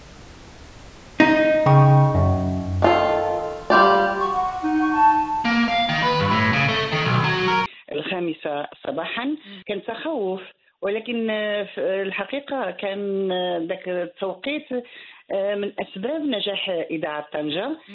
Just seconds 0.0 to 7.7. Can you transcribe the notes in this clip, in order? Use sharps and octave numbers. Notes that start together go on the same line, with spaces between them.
D#4
C#3 G5 C#6
F#2
D#3 F4 A4
G3 F4 G4 D5
F#4 C#6
F#5
D#4
C#6
A5
A#3
F5
D#3
B4
G2
A2
C#3
A3
D#3
B1
F#3
A#4